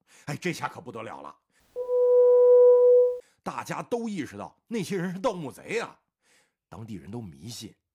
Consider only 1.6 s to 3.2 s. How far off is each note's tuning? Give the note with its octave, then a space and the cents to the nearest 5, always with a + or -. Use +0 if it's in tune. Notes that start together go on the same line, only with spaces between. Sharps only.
B4 -5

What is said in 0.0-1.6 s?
哎，这下可不得了了，